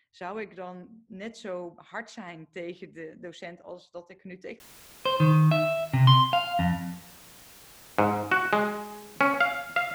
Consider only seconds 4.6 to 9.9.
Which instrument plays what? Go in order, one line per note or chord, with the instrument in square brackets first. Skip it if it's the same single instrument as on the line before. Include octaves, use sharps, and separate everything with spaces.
[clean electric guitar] C5
D#3
E5
C3
C6
F5
F2
[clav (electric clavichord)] G#2
F#4
G#3
C#4
F5
F5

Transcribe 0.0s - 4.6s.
Zou ik dan net zo hard zijn tegen de docent als dat ik nu tegen